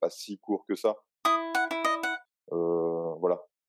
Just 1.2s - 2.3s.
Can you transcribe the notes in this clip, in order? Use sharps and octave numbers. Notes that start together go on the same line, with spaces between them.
E4 D#6
F#5
E4
D#5
F#5